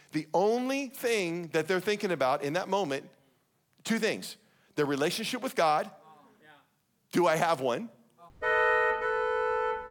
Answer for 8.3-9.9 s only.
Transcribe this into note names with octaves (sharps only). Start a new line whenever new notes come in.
A4 B4 D#5
A4 B4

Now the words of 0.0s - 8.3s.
the only thing that they're thinking about in that moment, two things their relationship with God. Do I have one?